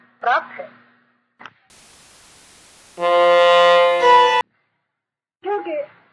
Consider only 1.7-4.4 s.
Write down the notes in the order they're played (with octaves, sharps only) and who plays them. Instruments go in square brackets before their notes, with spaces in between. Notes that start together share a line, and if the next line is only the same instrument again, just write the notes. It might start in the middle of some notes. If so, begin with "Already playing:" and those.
[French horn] F3
[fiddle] B4 A5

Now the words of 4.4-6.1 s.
क्योंकि